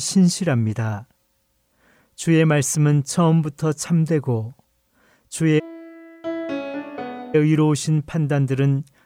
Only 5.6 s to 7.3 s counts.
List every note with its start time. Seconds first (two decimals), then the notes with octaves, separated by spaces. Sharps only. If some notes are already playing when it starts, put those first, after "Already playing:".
Already playing: E4
6.24 E4
6.49 C#4
6.74 D4
6.98 B3